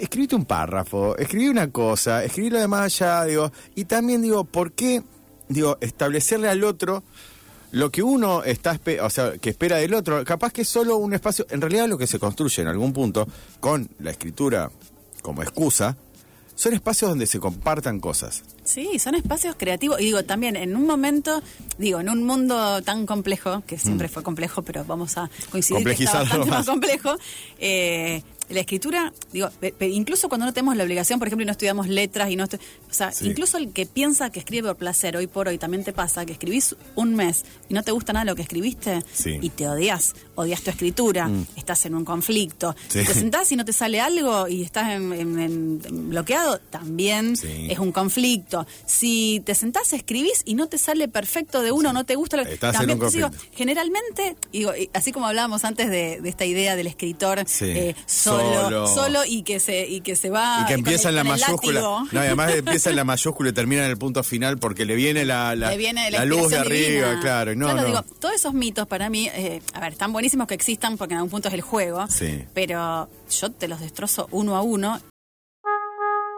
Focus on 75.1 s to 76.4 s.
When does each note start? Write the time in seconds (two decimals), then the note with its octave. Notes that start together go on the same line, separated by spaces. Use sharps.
75.66 G#4
75.99 G#4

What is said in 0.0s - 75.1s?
escribite un párrafo, escribí una cosa, escribí lo demás allá, digo, y también digo, ¿por qué, digo, establecerle al otro lo que uno está, o sea, que espera del otro, capaz que es solo un espacio, en realidad lo que se construye en algún punto con la escritura como excusa, son espacios donde se compartan cosas. Sí, son espacios creativos. Y digo, también en un momento, digo, en un mundo tan complejo, que siempre fue complejo, pero vamos a coincidir que está Mm. Bastante más más. complejo, eh, la escritura, digo, incluso cuando no tenemos la obligación, por ejemplo, y no estudiamos letras y no estu- o sea, Sí. incluso el que piensa que escribe por placer, hoy por hoy también te pasa que escribís un mes y no te gusta nada lo que escribiste Sí. y te odias, odias tu escritura, estás en un conflicto, Sí. te sentás y no te sale algo y estás en- en- en- en bloqueado, también es un conflicto. Si te sentás, escribís y no te sale perfecto de uno, no te gusta, lo- Estás en también un te digo, conflicto. generalmente, digo, así como hablábamos antes de, de esta idea del escritor eh, solo, Solo. solo y que se y que se va y que empieza en la mayúscula. No, y además empieza en la mayúscula y termina en el punto final porque le viene la, la, Le viene la, la luz de arriba, divina. claro. No, Claro, no. digo, todos esos mitos para mí, eh, a ver, están buenísimos que existan porque en algún punto es el juego, Sí. pero yo te los destrozo uno a uno